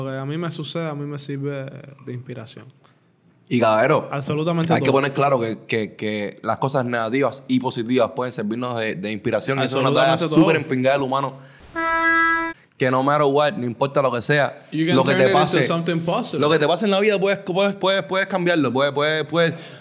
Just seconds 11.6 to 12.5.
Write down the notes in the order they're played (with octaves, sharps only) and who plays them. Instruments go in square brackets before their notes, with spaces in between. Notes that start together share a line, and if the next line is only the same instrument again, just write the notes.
[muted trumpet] E4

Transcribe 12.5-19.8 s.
Que no matter what, no importa lo que sea, lo que te pase, lo que te pase en la vida puedes, puedes, puedes, puedes cambiarlo, puedes, puedes, puedes,